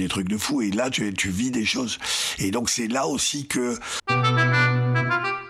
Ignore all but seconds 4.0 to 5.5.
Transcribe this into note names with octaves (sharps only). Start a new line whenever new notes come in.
B2 G4
A4
E4
D4
E4
F4
G4